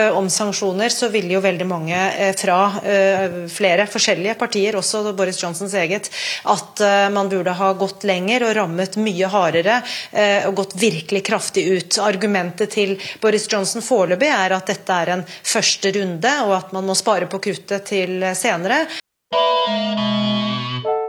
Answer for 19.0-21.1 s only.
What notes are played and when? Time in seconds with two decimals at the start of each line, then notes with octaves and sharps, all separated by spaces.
19.33 A#3 B4 D5 E5
19.67 G#3 E5
19.97 B2
20.85 A4 D#5 F#5